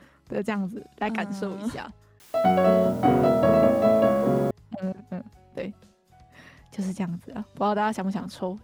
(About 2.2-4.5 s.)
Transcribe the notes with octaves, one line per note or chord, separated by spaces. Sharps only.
E5
F#2 F#5
C#5
F#3 A3 E5
E1
E2 C#3 F#3 B3 F#5
E1 E5
E2 E3 A3 C#5
E5
A1 C#5
A2 A3 E5
C#2 C#5
C#3 F#3 B3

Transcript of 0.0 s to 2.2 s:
的这样子来感受一下，